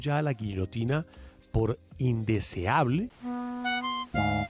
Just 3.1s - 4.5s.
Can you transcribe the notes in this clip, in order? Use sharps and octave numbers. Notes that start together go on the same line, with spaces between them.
B3
F#5
C6
D2 G#2 F5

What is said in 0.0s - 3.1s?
ya a la guillotina por indeseable.